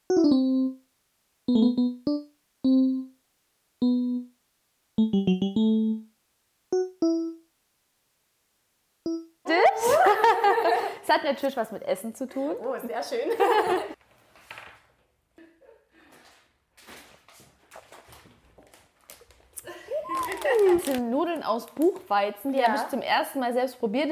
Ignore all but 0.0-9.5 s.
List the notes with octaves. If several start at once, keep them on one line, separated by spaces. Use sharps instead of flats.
F#4
E4
D4
C4
B3
A3
B3
B3
D4
C4
B3
A3
G3
F#3
G3
A3
F#4
E4
E4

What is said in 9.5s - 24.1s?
dich. Es hat natürlich was mit Essen zu tun. Oh, sehr schön. Das sind Nudeln aus Buchweizen. Die ja. habe ich zum ersten Mal selbst probiert.